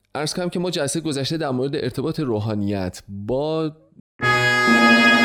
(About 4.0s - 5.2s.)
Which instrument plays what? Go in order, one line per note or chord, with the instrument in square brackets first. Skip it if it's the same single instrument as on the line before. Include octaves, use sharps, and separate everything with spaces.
[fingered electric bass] B2 [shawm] G#4
[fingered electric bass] A#3